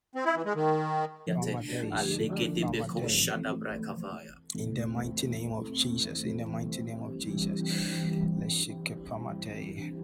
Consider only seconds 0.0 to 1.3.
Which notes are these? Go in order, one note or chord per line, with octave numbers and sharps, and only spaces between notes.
C4
E4
E3
G#3
D#3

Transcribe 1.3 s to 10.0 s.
lavadiate, pamade, shike alegedebe ko pamade, shada braka in the mighty name of Jesus, in the mighty name of Jesus.